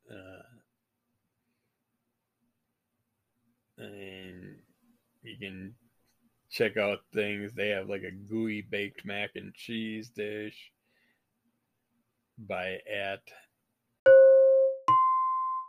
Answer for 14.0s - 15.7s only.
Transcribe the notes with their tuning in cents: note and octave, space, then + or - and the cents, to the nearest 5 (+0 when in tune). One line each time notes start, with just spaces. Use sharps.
C5 +30
C6 -10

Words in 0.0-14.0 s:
Uh, and you can check out things. They have like a gooey baked mac and cheese dish by at